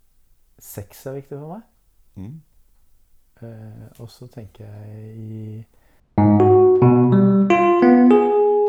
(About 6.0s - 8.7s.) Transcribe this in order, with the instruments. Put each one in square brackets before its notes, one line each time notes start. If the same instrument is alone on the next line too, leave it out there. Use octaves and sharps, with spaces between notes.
[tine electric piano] G#2
F#4
B2
G3
F4
B3
G#4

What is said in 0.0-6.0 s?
sex er viktig for meg. Mm. Eh, og så tenker jeg i